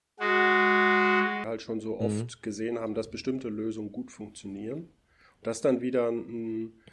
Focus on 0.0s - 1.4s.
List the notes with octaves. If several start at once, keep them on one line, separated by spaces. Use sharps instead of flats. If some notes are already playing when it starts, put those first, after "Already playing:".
G#3 F#4